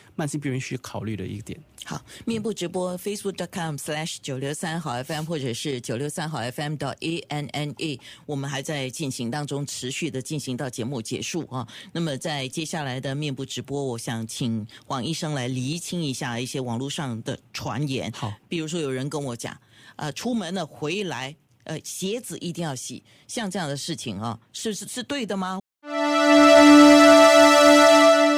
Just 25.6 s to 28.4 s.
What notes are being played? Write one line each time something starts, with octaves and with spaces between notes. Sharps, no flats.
D4 E5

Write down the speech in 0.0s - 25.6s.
慢性病人需要考虑的一点。好，面部直播 facebook.com/slash 九六三好 FM 或者是九六三好 FM 到 A N N A，我们还在进行当中，持续的进行到节目结束啊。那么在接下来的面部直播，我想请黄医生来厘清一下一些网络上的传言。好，比如说有人跟我讲，呃，出门了回来。呃，鞋子一定要洗，像这样的事情啊，是是是对的吗？